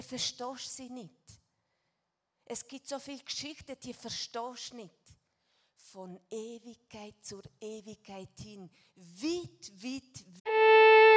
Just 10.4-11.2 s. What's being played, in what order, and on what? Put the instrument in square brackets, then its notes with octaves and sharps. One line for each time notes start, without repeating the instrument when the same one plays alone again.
[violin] A4